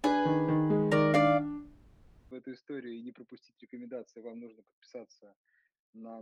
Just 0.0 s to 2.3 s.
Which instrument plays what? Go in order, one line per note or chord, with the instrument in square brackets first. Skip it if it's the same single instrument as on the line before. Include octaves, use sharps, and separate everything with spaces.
[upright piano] D4 [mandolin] G#4 B4
[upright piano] D#3
D#3
G#3
[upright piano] D#3 [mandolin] A#4 D5
[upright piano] D4 [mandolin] D5 F5